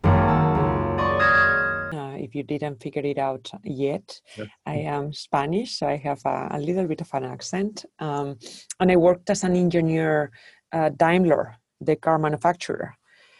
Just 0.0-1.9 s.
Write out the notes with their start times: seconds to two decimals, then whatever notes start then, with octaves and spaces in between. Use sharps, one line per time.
0.04 G#1 F#2 D#3 G#3 A#3 F#5
0.28 A5 E6
0.55 C#2
0.98 D5 D#5 C6 C#6
1.19 D#6 F6 G#6 A#6 C7 E7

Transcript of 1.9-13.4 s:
Uh, if you didn't figure it out yet. I am Spanish, so I have a, a little bit of an accent. Um, and I worked as an engineer at Daimler, the car manufacturer.